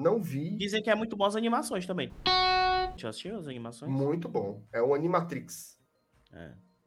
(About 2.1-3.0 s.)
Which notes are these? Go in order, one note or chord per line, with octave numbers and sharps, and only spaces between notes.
F#4